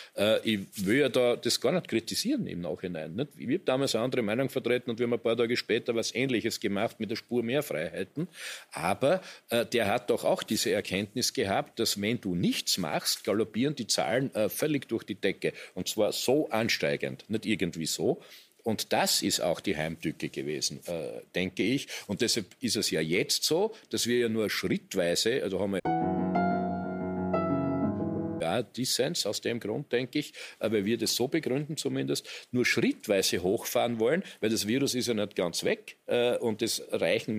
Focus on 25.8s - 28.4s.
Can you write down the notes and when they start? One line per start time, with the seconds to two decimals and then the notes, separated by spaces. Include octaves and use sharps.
25.85 E3 F#5
26.01 F#2
26.18 F#2
26.35 F#2 F5
26.50 F#2
26.68 F#2
26.83 F#2
27.00 F#2
27.17 F#2
27.33 E3 E5
27.50 C#3
27.67 F#2
27.82 G#2
28.00 E3
28.16 E3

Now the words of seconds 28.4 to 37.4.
ja auch Dissens aus dem Grund, denke ich, weil wir das so begründen zumindest, nur schrittweise hochfahren wollen, weil das Virus ist ja nicht ganz weg äh, und es reichen